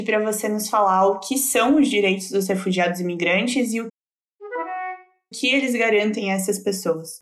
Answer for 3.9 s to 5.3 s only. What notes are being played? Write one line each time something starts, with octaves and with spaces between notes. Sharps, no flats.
G#4
B4
E4
F#4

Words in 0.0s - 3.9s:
para você nos falar o que são os direitos dos refugiados e migrantes e o